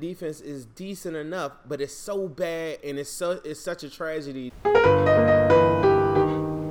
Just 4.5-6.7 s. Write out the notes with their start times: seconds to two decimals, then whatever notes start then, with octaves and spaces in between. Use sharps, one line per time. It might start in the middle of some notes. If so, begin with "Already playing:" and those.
4.65 G#4
4.75 A#4
4.84 G1 B4
5.06 D#5
5.17 A#3
5.28 D#5
5.50 E3 B4
5.82 G1 G4
6.15 D#3 G4